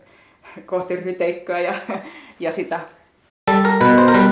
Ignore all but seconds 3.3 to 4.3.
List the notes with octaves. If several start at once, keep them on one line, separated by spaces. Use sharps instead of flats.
G3 A4
A#4
B2 B4
C5
A#4
G3 B4